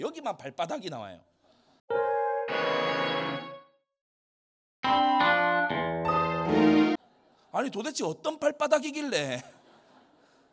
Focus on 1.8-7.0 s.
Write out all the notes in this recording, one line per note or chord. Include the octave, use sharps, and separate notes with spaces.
A#4 C5 C#5 G#5
C#3 E3 B3 C5 C#5 D#5
C4 D4 B5
F3 D4 C6
E2
C5 A5 D#6
F#3 A3 D#4 F4 A#4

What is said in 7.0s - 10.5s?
아니 도대체 어떤 발바닥이길래